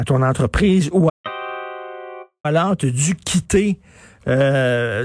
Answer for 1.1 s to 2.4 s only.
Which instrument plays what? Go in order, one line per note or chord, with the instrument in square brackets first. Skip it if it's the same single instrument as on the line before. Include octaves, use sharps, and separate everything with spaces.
[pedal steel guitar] F#4 G4 C5 D#5